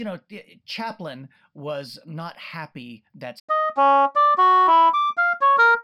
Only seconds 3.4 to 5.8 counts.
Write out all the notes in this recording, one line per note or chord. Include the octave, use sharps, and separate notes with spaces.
D#5
C#4
D5
F#4
E4
D6
F5
C#5
A#4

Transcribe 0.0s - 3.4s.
you know, Chaplin was not happy that